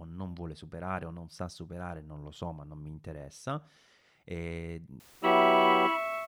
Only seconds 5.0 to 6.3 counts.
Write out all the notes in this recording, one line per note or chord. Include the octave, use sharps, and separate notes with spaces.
F#3 B3 E4 G4 E5 B5 C#6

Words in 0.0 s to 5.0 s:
non vuole superare o non sa superare, non lo so, ma non mi interessa. E